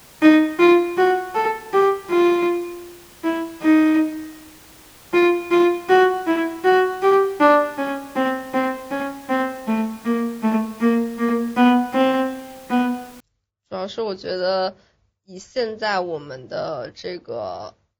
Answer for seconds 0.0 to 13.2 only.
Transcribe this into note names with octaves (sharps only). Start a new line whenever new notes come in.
D#4
F4
F#4
A4
G4
F4
E4
D#4
F4
F4
F#4
E4
F#4
G4
D4
C#4
C4
C4
C#4
C4
A3
A#3
A3
A#3
A#3
B3
C4
B3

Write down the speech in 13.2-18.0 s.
主要是我觉得以现在我们的这个，